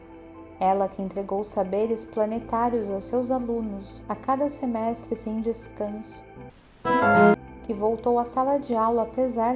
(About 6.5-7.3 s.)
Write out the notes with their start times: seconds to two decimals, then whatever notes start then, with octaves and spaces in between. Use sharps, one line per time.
6.85 B3 C4 E4
7.02 G#2 G#4 C#5 F5 A5
7.15 F3 G#3 F4 G#4 A#5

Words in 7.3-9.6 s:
que voltou à sala de aula apesar